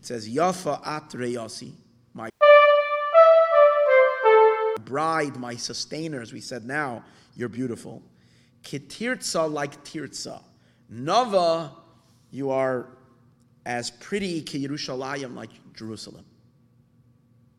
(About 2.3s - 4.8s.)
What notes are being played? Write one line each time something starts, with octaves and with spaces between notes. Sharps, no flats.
D5
E5
D5
C5
A4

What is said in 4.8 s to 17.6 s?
bride, my sustainer, as we said now, you're beautiful. Kitirtza like tirtza. Nava, you are as pretty ki Yerushalayim like Jerusalem.